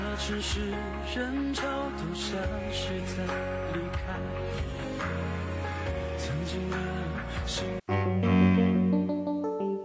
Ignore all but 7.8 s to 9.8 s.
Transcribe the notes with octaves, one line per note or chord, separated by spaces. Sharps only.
G2 F#4
F#3
F#2 A#3
F#3
A#3
F#3
D4
D4
D4
A4
G3